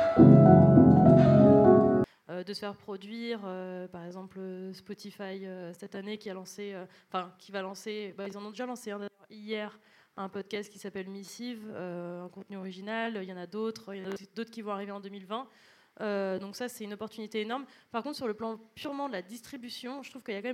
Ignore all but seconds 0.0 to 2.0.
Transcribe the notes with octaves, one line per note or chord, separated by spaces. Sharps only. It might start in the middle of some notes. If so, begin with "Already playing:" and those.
Already playing: E5
C#3 E3 G#3 B3
F#2 F#5
C#3 E3 G#3 B3
F#5
B2 E5
D#5
G#3 C#4
G#4
B2 F#4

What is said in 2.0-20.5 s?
de se faire produire. Par exemple, Spotify cette année qui a lancé, enfin qui va lancer, bah, ils en ont déjà lancé d'ailleurs hier, un podcast qui s'appelle Missive, un contenu original. Il y en a d'autres, il y en a d'autres qui vont arriver en 2020. Euh, donc ça, c'est une opportunité énorme. Par contre, sur le plan purement de la distribution, je trouve qu'il y a quand